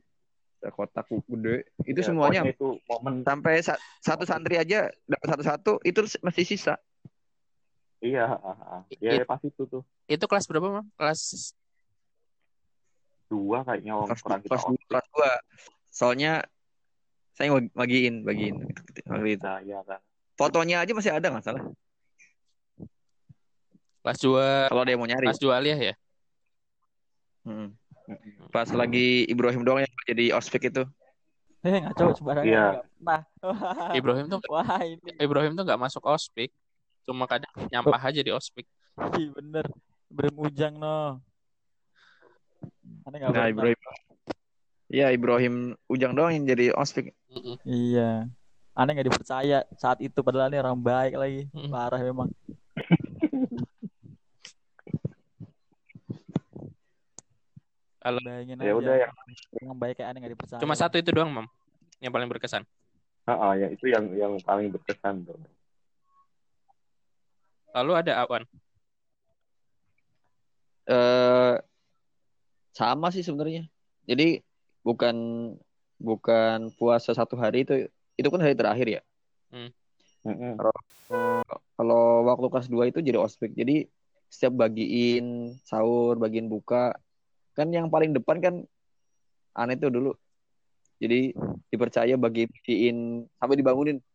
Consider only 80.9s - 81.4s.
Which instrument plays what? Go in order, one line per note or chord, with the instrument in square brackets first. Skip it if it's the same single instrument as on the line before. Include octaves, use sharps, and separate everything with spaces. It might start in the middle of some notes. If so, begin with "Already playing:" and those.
[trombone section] A#2 B4